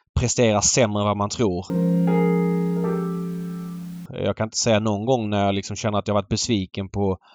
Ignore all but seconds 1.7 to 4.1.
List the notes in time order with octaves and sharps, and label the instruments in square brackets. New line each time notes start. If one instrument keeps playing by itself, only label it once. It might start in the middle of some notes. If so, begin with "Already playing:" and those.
Already playing: [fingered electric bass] F3 G#3 C#4 [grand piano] A#4 C5
[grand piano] G#4 A#4
A#4
G4 A4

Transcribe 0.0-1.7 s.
presterar sämre än vad man tror.